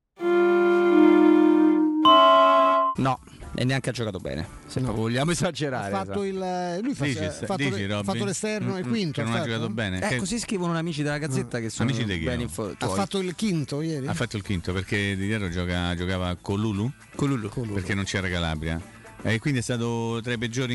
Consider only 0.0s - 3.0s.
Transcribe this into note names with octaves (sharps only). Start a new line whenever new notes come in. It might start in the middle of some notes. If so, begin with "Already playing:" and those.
G3 F4
D#4
C#4 E5 C6